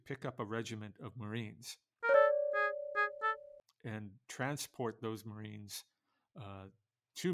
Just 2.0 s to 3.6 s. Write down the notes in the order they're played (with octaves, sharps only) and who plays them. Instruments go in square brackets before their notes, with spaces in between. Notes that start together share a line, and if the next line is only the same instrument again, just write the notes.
[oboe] A#4
[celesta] C#5
[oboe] A4 [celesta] D5
[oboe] G#4
G#4
A4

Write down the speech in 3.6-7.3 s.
and transport those Marines uh, to